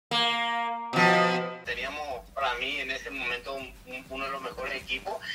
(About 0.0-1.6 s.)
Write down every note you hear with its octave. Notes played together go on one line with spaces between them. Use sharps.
A#3
B2 F3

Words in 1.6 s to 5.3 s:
Teníamos para mí en ese momento un- un- uno de los mejores equipos